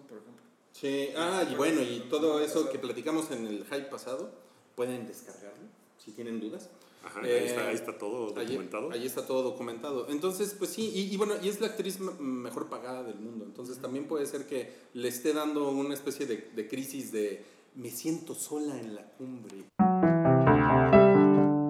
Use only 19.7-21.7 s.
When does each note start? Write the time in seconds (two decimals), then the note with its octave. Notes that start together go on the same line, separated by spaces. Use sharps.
19.79 F#3
20.03 E3
20.25 C3
20.47 D2
20.70 C3
20.93 G3 E5
21.15 D3
21.37 D3